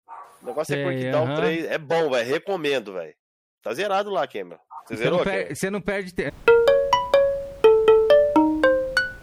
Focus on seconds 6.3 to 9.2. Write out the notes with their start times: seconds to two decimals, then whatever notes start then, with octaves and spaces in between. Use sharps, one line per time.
6.48 A#4
6.68 C#5
6.93 B5
7.14 C#5
7.64 A4
7.88 A4
8.10 D5
8.36 D#4
8.64 C5
8.97 F#6